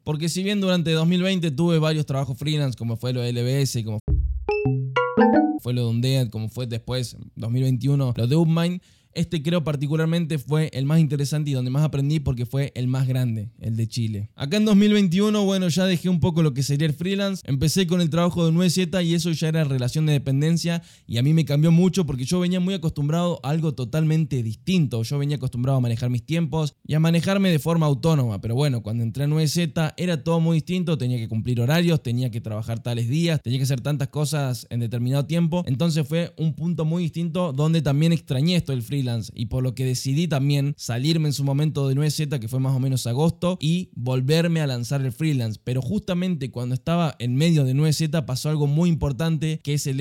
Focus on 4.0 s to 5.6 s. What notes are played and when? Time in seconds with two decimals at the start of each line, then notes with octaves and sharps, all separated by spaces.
4.08 G#1 C#2
4.49 G#4 E7
4.65 C3
4.96 B4 B5 C#6 F6
5.17 A3 B3 A#4 B4 G5 A5
5.33 D4 D#4 F#5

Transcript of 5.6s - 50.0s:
fue lo de Undead, como fue después 2021 lo de Upmind, este creo particularmente fue el más interesante y donde más aprendí porque fue el más grande, el de Chile. Acá en 2021, bueno, ya dejé un poco lo que sería el freelance. Empecé con el trabajo de 9Z y eso ya era relación de dependencia y a mí me cambió mucho porque yo venía muy acostumbrado a algo totalmente distinto. Yo venía acostumbrado a manejar mis tiempos y a manejarme de forma autónoma. Pero bueno, cuando entré a 9Z era todo muy distinto. Tenía que cumplir horarios, tenía que trabajar tales días, tenía que hacer tantas cosas en determinado tiempo. Entonces fue un punto muy distinto donde también extrañé esto del freelance y por lo que decidí también salirme en su momento de 9Z que fue más o menos agosto y volverme a lanzar el freelance. Pero justamente cuando estaba en medio de 9Z pasó algo muy importante que es el